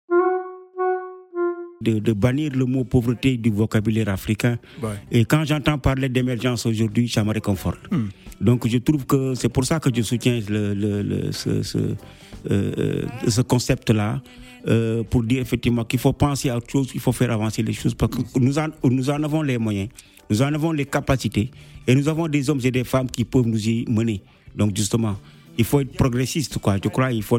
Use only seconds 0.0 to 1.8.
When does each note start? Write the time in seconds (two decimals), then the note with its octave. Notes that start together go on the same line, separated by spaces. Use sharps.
0.11 F4
0.20 F#4
0.76 F#4
1.33 F4